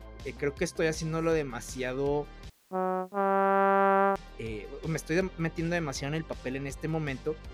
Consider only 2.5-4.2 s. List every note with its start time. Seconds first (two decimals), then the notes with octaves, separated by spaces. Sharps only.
2.73 F#3
3.15 G3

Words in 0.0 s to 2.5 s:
eh, creo que estoy haciéndolo demasiado,